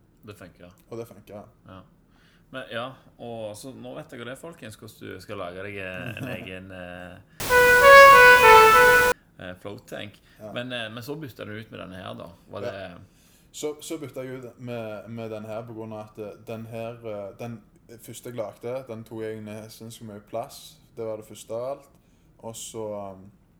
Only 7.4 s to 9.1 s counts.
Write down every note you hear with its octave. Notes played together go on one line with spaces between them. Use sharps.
B4
C#5
B4
A4
B4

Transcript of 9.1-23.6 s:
eh, float tank. Ja. Men, eh, men så bytta du ut med denne her, da. Var det Så, så bytta jeg ut med, med denne her av at eh, den her eh, Den første jeg lagde, den tok egentlig sinnssykt mye plass. Det var det første av alt. Og så